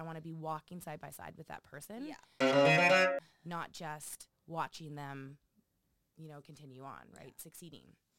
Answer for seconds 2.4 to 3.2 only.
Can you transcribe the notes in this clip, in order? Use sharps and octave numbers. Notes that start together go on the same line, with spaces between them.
C3
C#3
D#3
F3
F#3